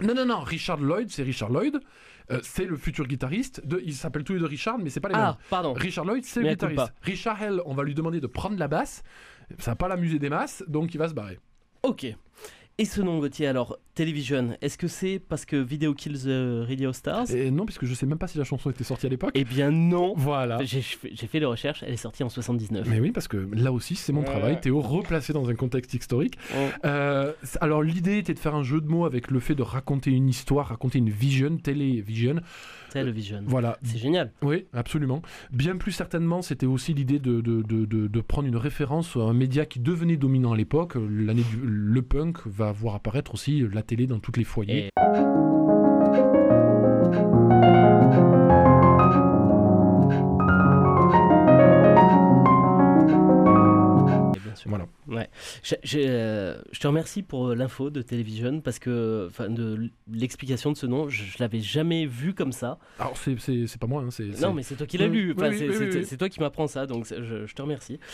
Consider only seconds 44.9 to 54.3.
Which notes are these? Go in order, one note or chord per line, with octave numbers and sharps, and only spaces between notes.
F#5
G#3 F5
C#4
D#3
D#3
G#3
C#4
G#3 D#5
C4 C5
D#4 C#5
A#2 D#5
G#3
C4
F3
G#3
A#2
A#2 F#5
F3 F5
F#5
G#3
C3
F3
C4
F2 G#5
C3 C6
F3 C6
F#3 D#6
C#4
G#2
G#2
F#3
C#4
C#3
F#3
F#2
D#6
F#2 F6
D#6
C#3
D#6
F#3 C#6
F3 C6
G#3 A#5
D#4 F5
C3 D#5
C#5
F3
C#5
G#3 D#5
F#3 A#5
C#4
C3
C3 C6
F#3
C#4
D#3
F#3
C4
G#2 C#6
D#6
D#3 C#6
F#3
C#3
G#3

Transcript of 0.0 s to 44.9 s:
Non, non, non, Richard Lloyd, c'est Richard Lloyd. Euh, c'est le futur guitariste. De, ils s'appellent tous les deux Richard, mais c'est pas les mêmes. Ah, pardon. Richard Lloyd, c'est le guitariste. Richard Hell, on va lui demander de prendre la basse. Ça va pas l'amuser des masses, donc il va se barrer. Ok. Et ce nom, Gauthier, alors, Television, est-ce que c'est parce que Video Kills the Radio Stars? Et non, puisque je sais même pas si la chanson était sortie à l'époque. Eh bien non. Voilà. J'ai j'ai fait les recherches, elle est sortie en 79. Mais oui, parce que là aussi, c'est mon Ouais. travail. Théo, replacé dans un contexte historique. Euh, alors, l'idée était de faire un jeu de mots avec le fait de raconter une histoire, raconter une vision, télévision. Television. Voilà. C'est génial. Oui, absolument. Bien plus certainement, c'était aussi l'idée de, de, de, de, de prendre une référence à un média qui devenait dominant à l'époque. L'année du le punk va voir apparaître aussi la télé dans tous les foyers.